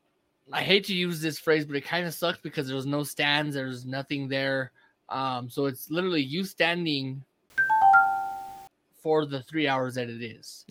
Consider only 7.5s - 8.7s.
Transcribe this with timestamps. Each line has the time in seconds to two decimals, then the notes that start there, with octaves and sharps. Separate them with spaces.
7.58 G6
7.70 A5
7.82 G5
7.93 F6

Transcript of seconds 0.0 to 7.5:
I hate to use this phrase, but it kind of sucks because there was no stands, there's nothing there. Um, so it's literally you standing